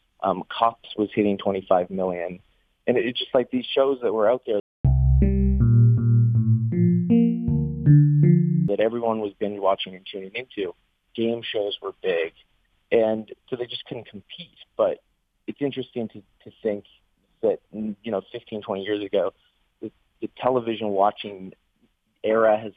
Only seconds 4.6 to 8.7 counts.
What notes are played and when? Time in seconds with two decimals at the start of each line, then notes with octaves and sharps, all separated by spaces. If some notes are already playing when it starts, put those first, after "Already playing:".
4.85 C2
5.22 G3
5.60 A#2
5.98 A#2
6.35 A2
6.72 F3
7.10 A#3
7.48 D2
7.86 D3
8.23 F3